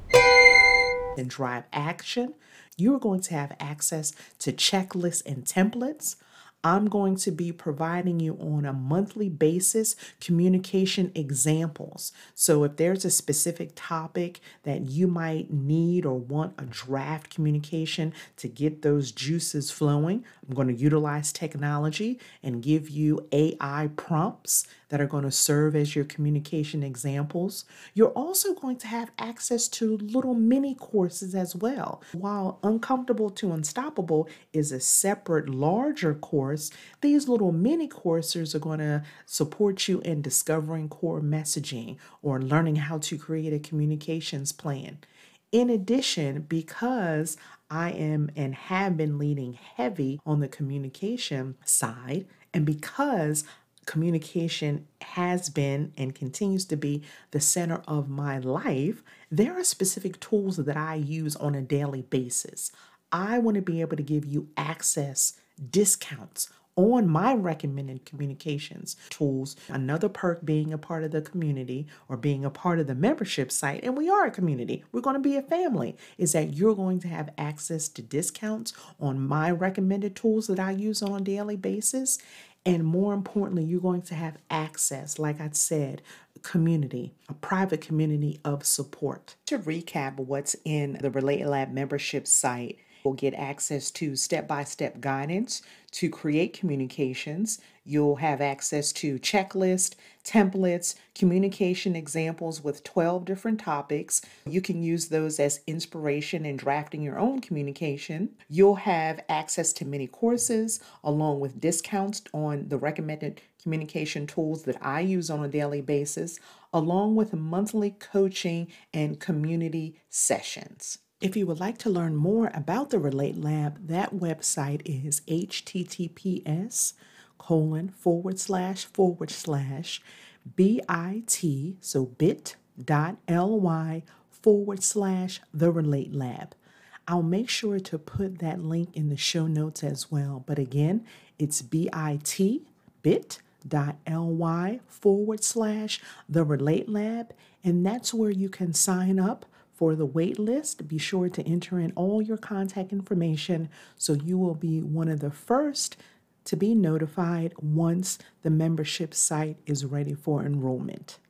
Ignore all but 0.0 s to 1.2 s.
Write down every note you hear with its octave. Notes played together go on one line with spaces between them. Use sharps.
B4 G5 C7